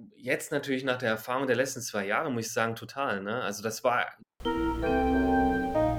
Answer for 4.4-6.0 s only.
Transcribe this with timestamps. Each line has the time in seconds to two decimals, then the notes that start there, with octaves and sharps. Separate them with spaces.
4.45 B3 E4 A#4
4.57 A#1
4.82 C2 E3 C4 A4 G5
5.12 F#2
5.39 B1
5.75 A#1 D#4 F5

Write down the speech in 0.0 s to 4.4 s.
jetzt natürlich nach der Erfahrung der letzten zwei Jahre muss ich sagen, total. Ne? Also das war,